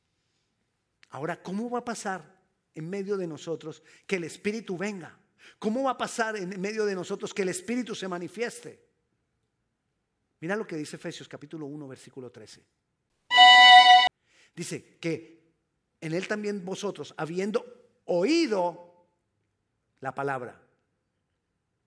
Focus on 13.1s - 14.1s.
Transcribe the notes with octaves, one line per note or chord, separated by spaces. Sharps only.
F#5 B5